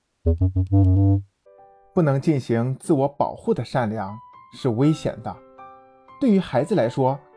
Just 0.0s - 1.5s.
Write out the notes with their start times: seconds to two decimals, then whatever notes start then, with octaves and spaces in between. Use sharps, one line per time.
0.26 E2
0.41 F#2
0.56 F#2
0.71 G2
0.84 F#2
0.96 G2